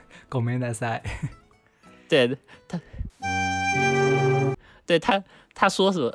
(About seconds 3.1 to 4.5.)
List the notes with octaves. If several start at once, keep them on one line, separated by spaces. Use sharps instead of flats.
F#2 G5
A#2 C#3 G4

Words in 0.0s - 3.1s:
ごめんなさい。对他，